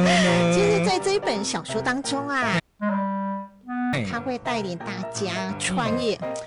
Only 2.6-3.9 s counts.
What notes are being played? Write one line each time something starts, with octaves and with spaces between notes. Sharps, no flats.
G#3
G3
B3